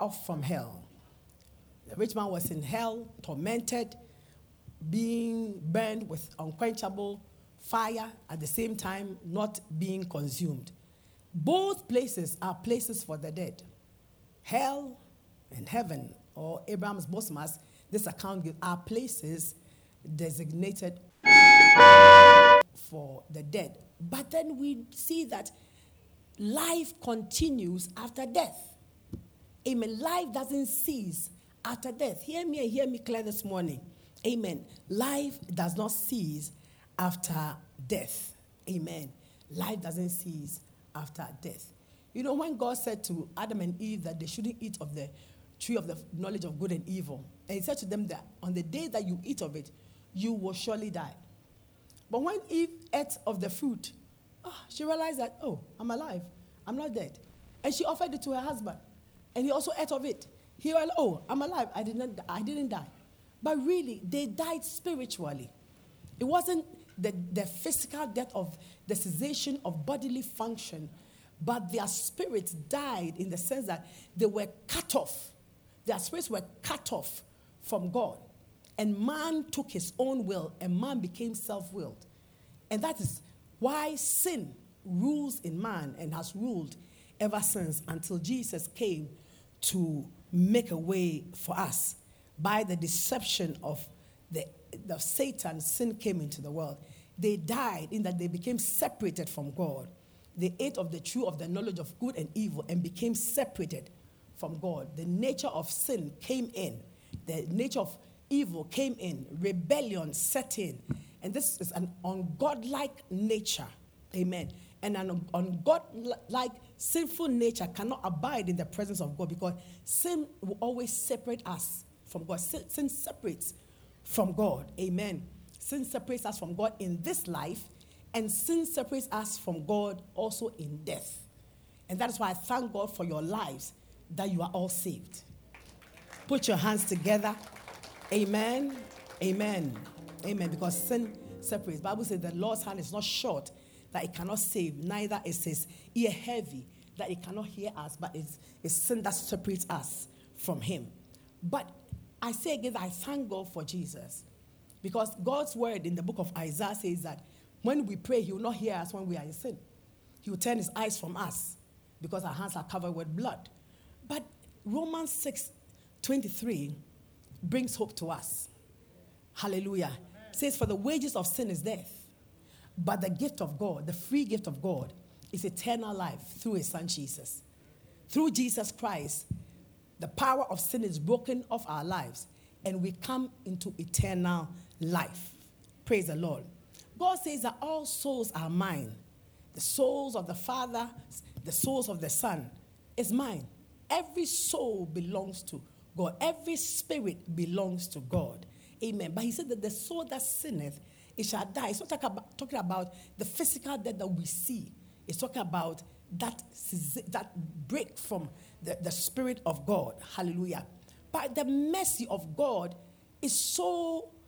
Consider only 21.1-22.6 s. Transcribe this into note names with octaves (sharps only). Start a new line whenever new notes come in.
G#5 C#7
B4 D5